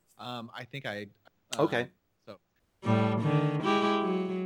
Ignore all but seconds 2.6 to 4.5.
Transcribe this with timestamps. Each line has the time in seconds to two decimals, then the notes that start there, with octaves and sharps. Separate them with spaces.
2.84 A2 G3
3.21 D3 D#3
3.63 G#3 E4 G4
4.02 F#3